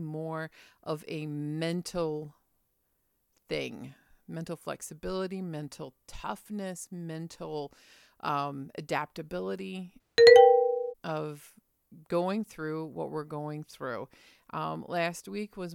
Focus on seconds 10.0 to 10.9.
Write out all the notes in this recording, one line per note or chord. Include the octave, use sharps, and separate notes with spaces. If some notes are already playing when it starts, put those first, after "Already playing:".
A#4
B4
G5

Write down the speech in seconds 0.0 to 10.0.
more of a mental thing mental flexibility, mental toughness, mental um, adaptability